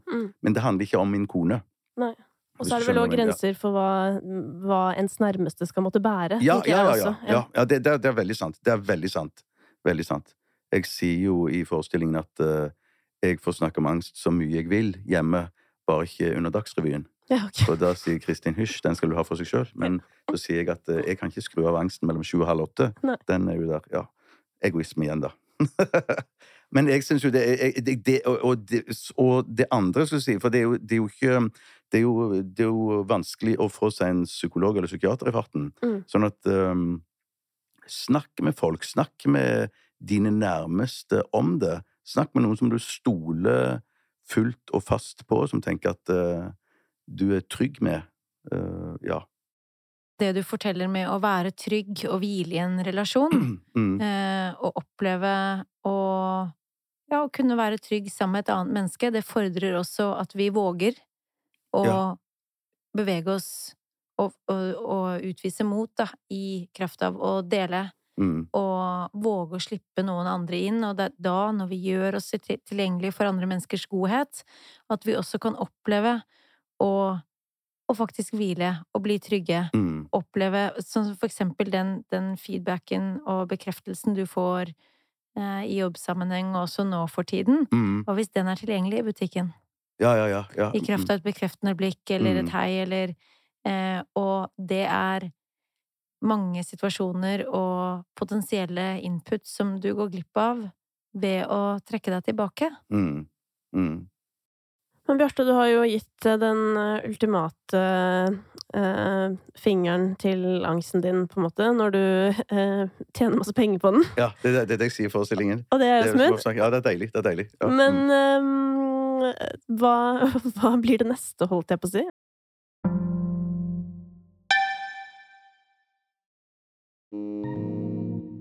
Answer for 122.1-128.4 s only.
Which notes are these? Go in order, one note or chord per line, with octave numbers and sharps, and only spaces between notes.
F#1 F3 G3
G5 A6
G#2
C3 A#5
A2 F3 A#3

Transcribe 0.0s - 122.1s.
Mm. Men det handler ikke om min kone. Nei. Og så er det vel òg grenser for hva, hva ens nærmeste skal måtte bære. Ja, ja, ja. ja, ja. ja det, det, er, det er veldig sant. Det er veldig sant. Veldig sant. Jeg sier jo i forestillingen at uh, jeg får snakke om angst så mye jeg vil hjemme, bare ikke under Dagsrevyen. Ja, okay. For da sier Kristin hysj, den skal du ha for seg sjøl. Men så sier jeg at uh, jeg kan ikke skru av angsten mellom sju og halv åtte. Den er jo der. Ja. Egoisme igjen, da. Men jeg syns jo det, det, det og, det og det andre, skal jeg si, for det er jo, det er jo ikke det er, jo, det er jo vanskelig å få seg en psykolog eller psykiater i farten. Mm. Sånn at um, Snakk med folk. Snakk med dine nærmeste om det. Snakk med noen som du stoler fullt og fast på, som tenker at uh, du er trygg med. Uh, ja. Det du forteller med å være trygg og hvile i en relasjon, Mm. eh, og oppleve å ja, å kunne være trygg sammen med et annet menneske, det fordrer også at vi våger å Ja. bevege oss og, og, og utvise mot, da, i kraft av å dele Mm. og våge å slippe noen andre inn, og det er da, når vi gjør oss tilgjengelige for andre menneskers godhet, at vi også kan oppleve å, å faktisk hvile og bli trygge. Mm. Oppleve sånn som for eksempel den, den feedbacken og bekreftelsen du får eh, i jobbsammenheng også nå for tiden. Mm. Og hvis den er tilgjengelig i butikken, Ja, ja, ja. ja. i kraft av et bekreftende blikk eller Mm. et hei eller eh, Og det er mange situasjoner og potensielle input som du går glipp av ved å trekke deg tilbake. Mm. Mm. Men Bjarte, du har jo gitt eh, den eh, ultimate eh, fingeren til angsten din, på en måte, når du eh, tjener masse penger på den. Ja, det er det, det jeg sier i forestillingen. Og det er jo smooth. ja, det er deilig. Det er deilig. Ja. Men mm. Hva, hva blir det neste, holdt jeg på å si?